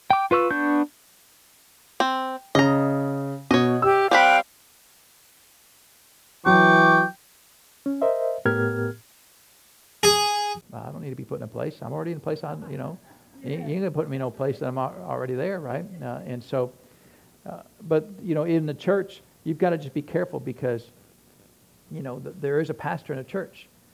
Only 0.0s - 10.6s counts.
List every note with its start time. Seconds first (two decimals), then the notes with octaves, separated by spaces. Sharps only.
0.10 G5 D6
0.31 F4 B4 C#6 E6
0.51 B3 D4 C#6 G6
2.00 C4
2.55 C#3 D#5 A#5
3.51 B2 C#5 D#5
3.82 G4 E6
4.11 G3 C4 F5 G5 B5 F#6
6.46 E3 F#3 G5 C#6 D6
7.86 C#4
8.02 A#4 C5 D#5 E5
8.45 A2 B3 G4 A#4 F6 G#6
10.03 G#4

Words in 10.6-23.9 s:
I don't need to be put in a place. I'm already in a place, I'm, you know. You ain't going to put me in no place that I'm already there, right? Uh, and so, uh, but, you know, in the church, you've got to just be careful because, you know, th- there is a pastor in a church.